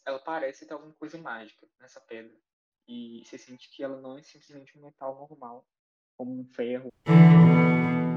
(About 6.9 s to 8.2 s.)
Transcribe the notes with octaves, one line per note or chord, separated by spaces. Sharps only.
D3 E3
B2